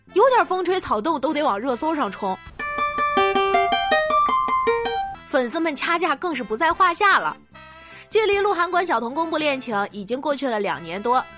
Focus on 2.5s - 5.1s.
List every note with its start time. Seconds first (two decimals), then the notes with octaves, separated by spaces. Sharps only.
2.59 D5
2.78 D6
2.98 D5
3.17 G4
3.35 G4
3.54 F5
3.72 G5
3.91 D#5
4.10 D6
4.29 C6
4.48 C6
4.67 A#4
4.85 G5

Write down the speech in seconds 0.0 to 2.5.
有点风吹草动都得往热搜上冲。